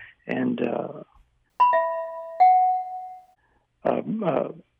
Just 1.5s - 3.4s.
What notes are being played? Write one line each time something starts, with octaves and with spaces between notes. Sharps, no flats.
B5
E5
F#5